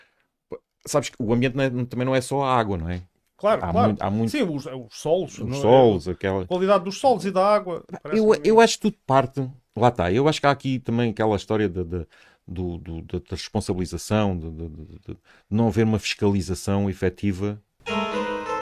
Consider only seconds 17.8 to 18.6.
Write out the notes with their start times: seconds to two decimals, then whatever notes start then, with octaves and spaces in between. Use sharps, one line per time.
17.86 G#3 A3 G#4 A#4 G#5
18.11 D#4 B4 C5
18.46 A4 C5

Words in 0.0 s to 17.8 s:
Sabes que o ambiente não é, também não é só a água, não é? Claro, há claro. Muito, há muito... Sim, os, os solos. Os é? solos, é? aquela... A qualidade dos solos e da água. Eu, eu acho que tudo parte... Lá está. Eu acho que há aqui também aquela história de, de, do, do, da responsabilização, de, de, de, não haver uma fiscalização efetiva